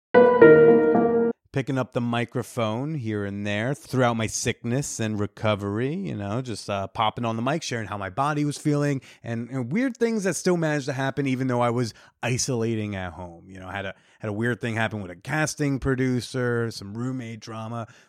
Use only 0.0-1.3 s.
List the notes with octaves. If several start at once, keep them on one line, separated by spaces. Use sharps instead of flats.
A#3 B4
D#3 A#4
A#3
A#3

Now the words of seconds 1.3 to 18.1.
picking up the microphone here and there throughout my sickness and recovery, you know, just uh, popping on the mic, sharing how my body was feeling and, and, weird things that still managed to happen even though I was isolating at home. You know, had a had a weird thing happen with a casting producer, some roommate drama.